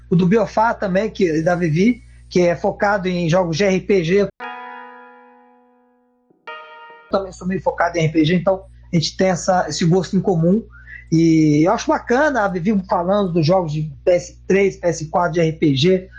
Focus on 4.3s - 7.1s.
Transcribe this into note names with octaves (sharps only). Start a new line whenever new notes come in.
B3 A#4 G#5
A#4 D#5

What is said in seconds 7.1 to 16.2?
também sou meio focado em RPG, então a gente tem essa, esse gosto em comum. E eu acho bacana a Vivi falando dos jogos de PS3, PS4 de RPG.